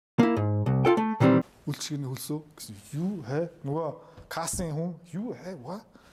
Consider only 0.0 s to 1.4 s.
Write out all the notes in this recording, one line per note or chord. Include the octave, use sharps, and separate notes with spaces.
A#3 E4
G#2
C2
F4 A4 G5
A3
A#2 D#3 E3 G3 C4